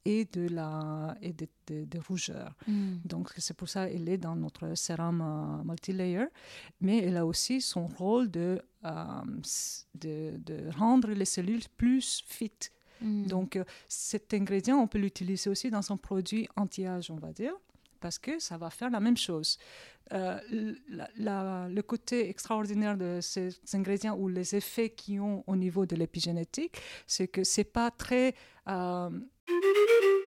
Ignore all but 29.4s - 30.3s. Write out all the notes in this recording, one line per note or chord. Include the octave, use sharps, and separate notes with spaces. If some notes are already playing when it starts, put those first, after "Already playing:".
F4
G4
G#4
A#4
G4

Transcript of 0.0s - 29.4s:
et de la et de, de, rougeur. Hmm. Donc c'est pour ça qu'elle est dans notre sérum multilayer, mais elle a aussi son rôle de, de, de rendre les cellules plus fit Mm. Donc, euh, cet ingrédient, on peut l'utiliser aussi dans un produit anti-âge, on va dire parce que ça va faire la même chose. Euh, le côté extraordinaire de ces ingrédients ou les effets qu'ils ont au niveau de l'épigénétique, c'est que c'est pas très euh,